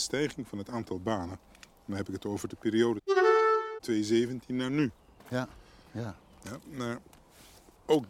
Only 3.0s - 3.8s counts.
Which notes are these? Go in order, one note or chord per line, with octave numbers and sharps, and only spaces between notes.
G4
F#4
A4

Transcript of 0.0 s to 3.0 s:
stijging van het aantal banen. Dan heb ik het over de periode